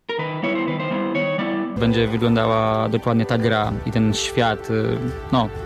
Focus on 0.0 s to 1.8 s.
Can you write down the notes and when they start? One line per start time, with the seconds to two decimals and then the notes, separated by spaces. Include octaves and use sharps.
0.09 A#4
0.19 D#3 B4
0.43 G3 B3 E4 C#5
0.55 C5
0.67 D#3 B4
0.80 C5
0.90 G3 B3 E4
1.14 D#3 C#5
1.38 G3 B3 E4 D5